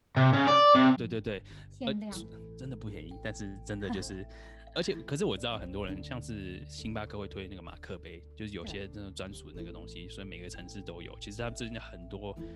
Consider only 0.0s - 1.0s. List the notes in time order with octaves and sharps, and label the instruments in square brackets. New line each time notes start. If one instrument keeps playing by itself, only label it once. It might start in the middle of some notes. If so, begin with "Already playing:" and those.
[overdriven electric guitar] C3
C#3
D5
C3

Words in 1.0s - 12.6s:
对对对，限量。真的不便宜，但是真的就 是，而且可是我知道很多人像是星巴克会推那个马克杯，就是有些真的专属的那个东西，所以每个城市都有。其实他们最近很多